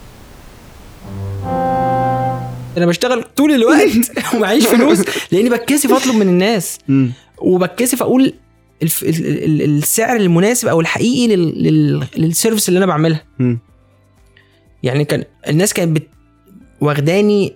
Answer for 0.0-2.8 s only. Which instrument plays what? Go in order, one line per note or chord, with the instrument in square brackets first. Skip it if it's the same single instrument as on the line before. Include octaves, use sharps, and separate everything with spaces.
[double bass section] G2
[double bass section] B1 B2 F3 [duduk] C4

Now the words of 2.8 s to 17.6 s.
أنا بشتغل طول الوقت ومعيش فلوس لأني بتكسف أطلب من الناس. وبتكسف أقول الف... ال... ال... السعر المناسب أو الحقيقي لل... لل... للسيرفيس اللي أنا بعملها. يعني كان الناس كانت بت... واخداني